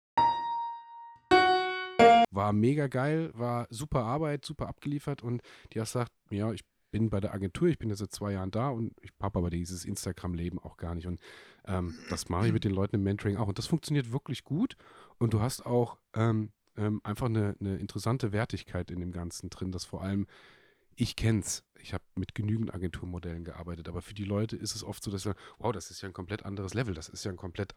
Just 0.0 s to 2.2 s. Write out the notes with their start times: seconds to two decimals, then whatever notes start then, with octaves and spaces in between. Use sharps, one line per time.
0.17 A#5
1.31 F#4
1.99 A#3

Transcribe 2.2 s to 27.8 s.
War mega geil, war super Arbeit, super abgeliefert und die hat gesagt, ja, ich bin bei der Agentur, ich bin jetzt seit zwei Jahren da und ich habe aber dieses Instagram-Leben auch gar nicht. Und ähm, das mache ich mit den Leuten im Mentoring auch. Und das funktioniert wirklich gut. Und du hast auch ähm, ähm, einfach eine, eine, interessante Wertigkeit in dem Ganzen drin, dass vor allem ich kenne es. Ich habe mit genügend Agenturmodellen gearbeitet, aber für die Leute ist es oft so, dass sie sagen, wow, das ist ja ein komplett anderes Level, das ist ja ein komplett